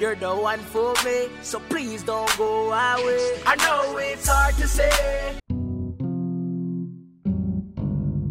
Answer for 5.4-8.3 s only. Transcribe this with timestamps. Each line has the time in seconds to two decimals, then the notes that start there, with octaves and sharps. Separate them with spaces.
5.50 E1 F#2 B2
6.00 C3 F3
7.25 A1 F2 F#3 G3
7.77 G1 C#2 G2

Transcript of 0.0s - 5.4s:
You're the one for me. So please don't go away. I know it's hard to say.